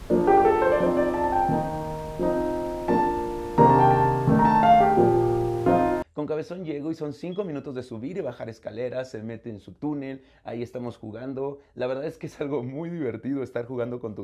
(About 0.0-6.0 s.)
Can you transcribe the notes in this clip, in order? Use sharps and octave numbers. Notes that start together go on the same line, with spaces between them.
F3 A#3 D4
G4
G4
A4
C5
D5
F3 C4 D#4 C5
D5
A5
A5
G5
D#3 A#3 D#4
F3 C4 D#4
F3 A#3 D4 A5
C3 D#3 A#3 D4 A#5
A5
G5
A5
D#3 A3 D4
A#5
A5
F5
G4
A#2 F3 A#3
F3 C4 D#4 F4